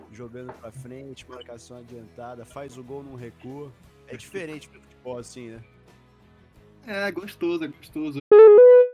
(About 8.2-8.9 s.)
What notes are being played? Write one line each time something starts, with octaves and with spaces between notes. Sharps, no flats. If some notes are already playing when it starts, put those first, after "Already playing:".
G#4
A4
G#4
B4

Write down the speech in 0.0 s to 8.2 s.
Jogando pra frente, marcação adiantada, faz o gol, não recua. É diferente pro futebol assim, né? É, gostoso, é gostoso.